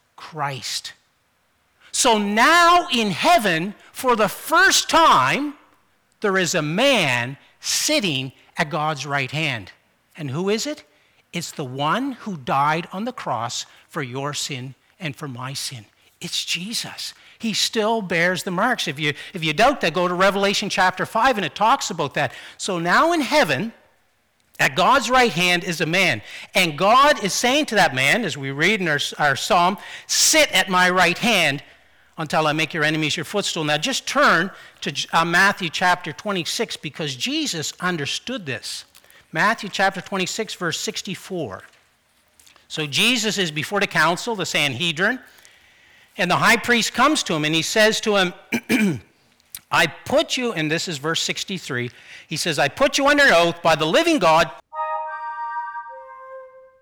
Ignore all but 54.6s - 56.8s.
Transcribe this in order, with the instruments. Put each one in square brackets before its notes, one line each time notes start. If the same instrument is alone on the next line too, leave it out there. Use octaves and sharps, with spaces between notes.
[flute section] D#5 G#5 A#5 D#6
A#5 D6 G6
C5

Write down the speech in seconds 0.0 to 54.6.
Christ. So now in heaven, for the first time, there is a man sitting at God's right hand. And who is it? It's the one who died on the cross for your sin and for my sin. It's Jesus. He still bears the marks. If you, if you doubt that, go to Revelation chapter 5 and it talks about that. So now in heaven, at God's right hand is a man. And God is saying to that man, as we read in our, our psalm, Sit at my right hand until I make your enemies your footstool. Now just turn to uh, Matthew chapter 26 because Jesus understood this. Matthew chapter 26, verse 64. So Jesus is before the council, the Sanhedrin, and the high priest comes to him and he says to him, I put you, and this is verse 63, he says, I put you under oath by the living God.